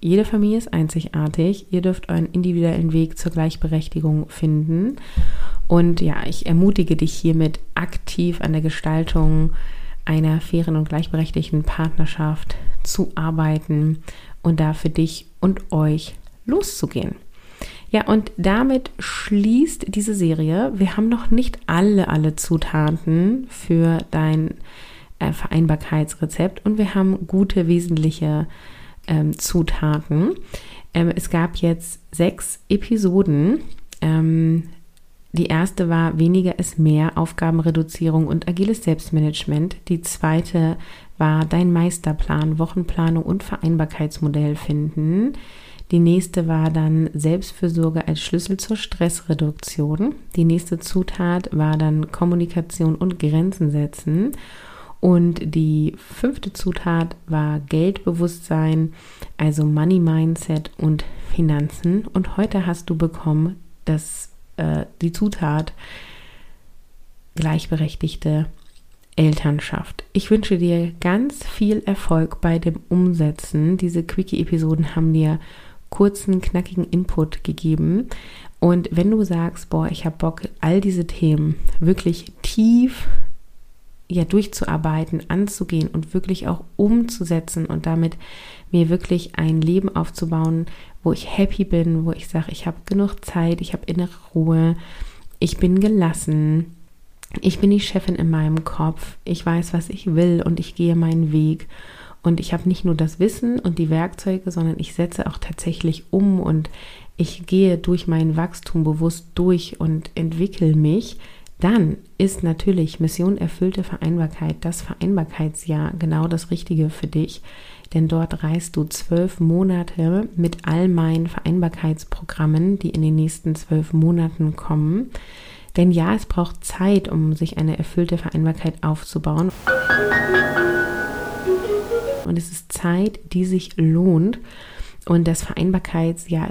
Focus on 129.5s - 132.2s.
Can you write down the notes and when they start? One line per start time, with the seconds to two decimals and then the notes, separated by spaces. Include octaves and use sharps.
129.67 C5 F#6
129.90 G#6
129.97 G#4
130.12 A#6
130.27 F#4
130.34 G#6
130.56 F4 F#6
131.45 F#4
131.63 A#4
131.67 G#4
131.90 A#4
132.06 C#5